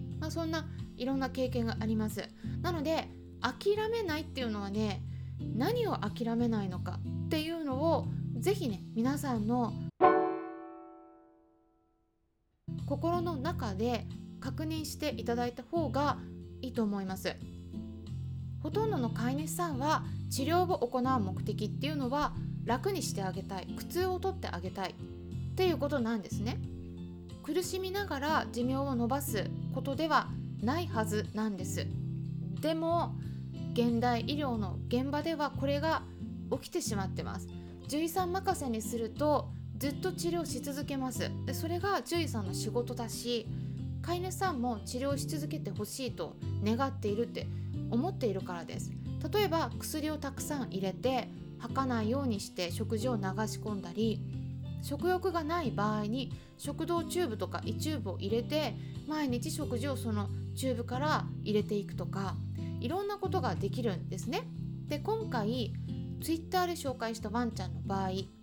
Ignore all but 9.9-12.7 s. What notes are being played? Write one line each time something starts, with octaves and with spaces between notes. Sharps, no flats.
E4 F#4 A4 D5 F#5 C6